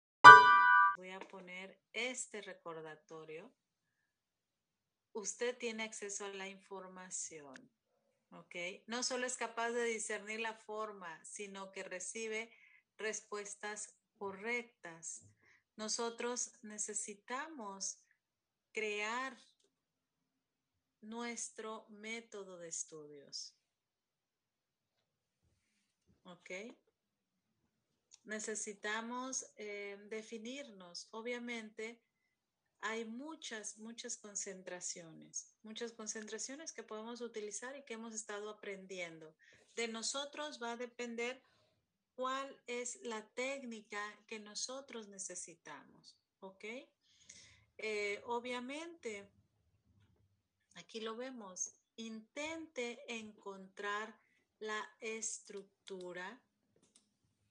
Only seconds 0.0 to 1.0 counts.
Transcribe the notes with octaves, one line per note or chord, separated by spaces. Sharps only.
B5 D6 F#6 G6